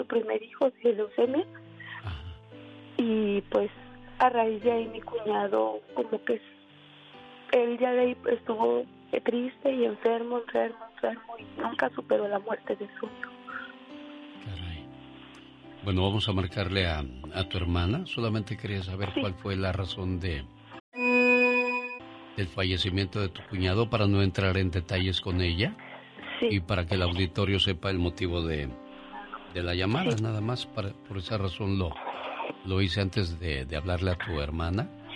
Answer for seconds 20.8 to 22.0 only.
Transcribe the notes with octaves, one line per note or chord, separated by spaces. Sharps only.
B3 D#7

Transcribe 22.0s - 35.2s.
del fallecimiento de tu cuñado para no entrar en detalles con ella y para que el auditorio sepa el motivo de, de la llamada. Nada más para, por esa razón lo, lo hice antes de, de hablarle a tu hermana.